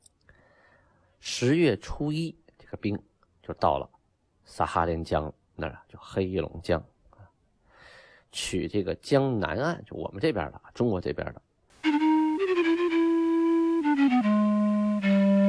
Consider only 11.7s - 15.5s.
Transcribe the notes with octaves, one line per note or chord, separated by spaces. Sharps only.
D#4
D4
D#4
G4
F#4
F4
E4
F4
E4
D4
C#4
B3
G#3
G3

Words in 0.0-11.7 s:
十月初一，这个兵就到了撒哈连江那儿，就黑龙江啊，取这个江南岸，就我们这边的中国这边的